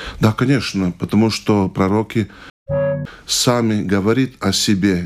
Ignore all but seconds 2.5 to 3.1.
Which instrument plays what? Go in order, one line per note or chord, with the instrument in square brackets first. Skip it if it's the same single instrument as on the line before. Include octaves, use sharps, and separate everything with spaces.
[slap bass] F#2 D3 F#3 B3 [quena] C#5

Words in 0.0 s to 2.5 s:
Да, конечно, потому что пророки